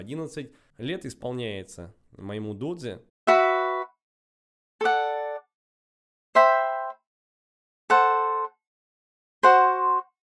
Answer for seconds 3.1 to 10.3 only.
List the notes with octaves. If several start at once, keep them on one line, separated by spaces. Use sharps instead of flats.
F#4 B4 E5 B5
A4 D5 F#5
C5 E5 G5 B5
A4 C5 F#5 A5
F#4 C5 F#5 C6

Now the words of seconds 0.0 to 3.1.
11 лет исполняется моему додзе.